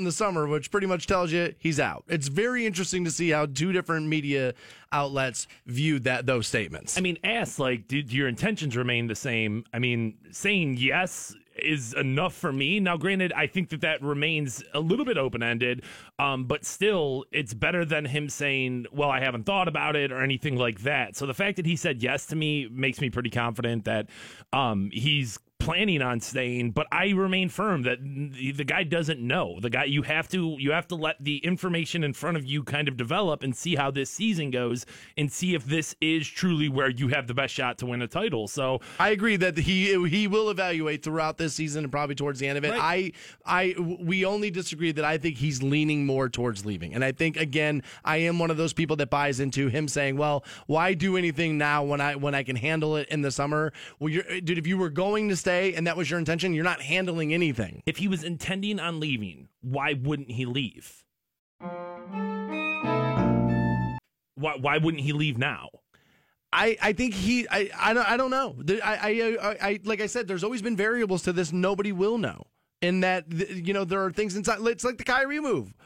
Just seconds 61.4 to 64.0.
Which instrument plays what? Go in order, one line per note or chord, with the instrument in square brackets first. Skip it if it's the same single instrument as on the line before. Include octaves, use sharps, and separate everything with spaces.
[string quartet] F3
G3 A4
D#4 D#6
[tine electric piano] C3 A3 B3 [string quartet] D#4 E4 A4
[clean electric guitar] B1 [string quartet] B2 [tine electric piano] A#3 D4 F4
[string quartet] A5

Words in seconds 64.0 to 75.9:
Why why wouldn't he leave now? I, I think he I, I don't I don't know I, I I I like I said there's always been variables to this nobody will know in that you know there are things inside it's like the Kyrie move.